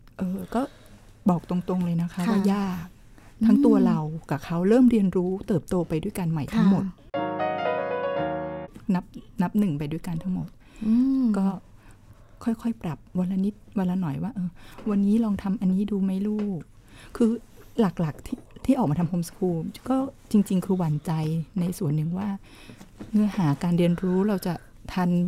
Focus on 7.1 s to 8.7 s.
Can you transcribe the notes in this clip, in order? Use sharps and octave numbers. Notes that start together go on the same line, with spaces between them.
G#2 D#3 F#3 C#5 F5
D#5 F#5
F5
B4 D#5
C#5
B4
C#5
D#2 D#3 F#3 C#5 F5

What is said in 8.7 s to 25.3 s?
นับนับหนึ่งไปด้วยกันทั้งหมดอืมก็ค่อยๆ ปรับวันละนิดวันละหน่อยว่าเออวันนี้ลองทำอันนี้ดูไหมลูกคือหลักๆที่ที่ออกมาทำโฮมสคูลก็จริง ๆ คือหวั่นใจในส่วนหนึ่งว่าเนื้อหาการเรียนรู้เราจะทัน